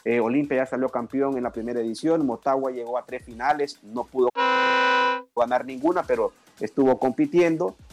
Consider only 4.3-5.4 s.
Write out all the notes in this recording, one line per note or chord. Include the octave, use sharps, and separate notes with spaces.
C4 B4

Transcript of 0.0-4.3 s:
Olimpia ya salió campeón en la primera edición, Motagua llegó a tres finales, no pudo